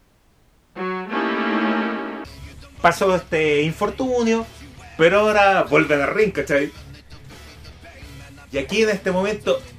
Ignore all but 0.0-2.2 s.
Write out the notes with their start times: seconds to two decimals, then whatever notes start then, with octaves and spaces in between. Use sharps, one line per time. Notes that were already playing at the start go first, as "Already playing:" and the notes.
0.76 F#3
1.10 A3 A#3 C#4 D#4 E4 G4